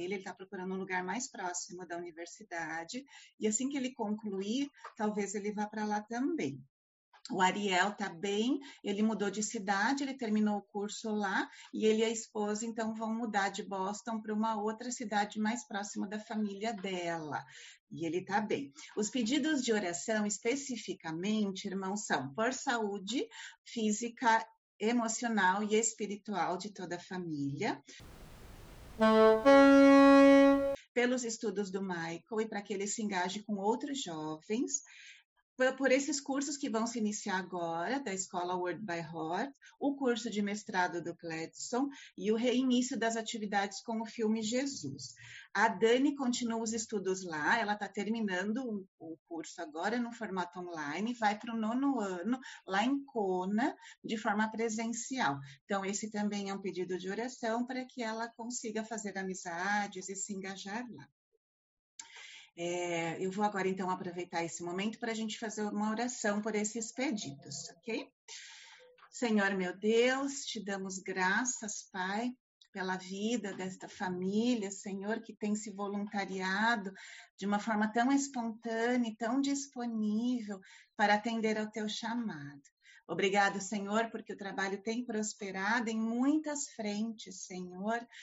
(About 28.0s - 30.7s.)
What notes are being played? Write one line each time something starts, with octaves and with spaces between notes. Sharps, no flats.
A3
C#4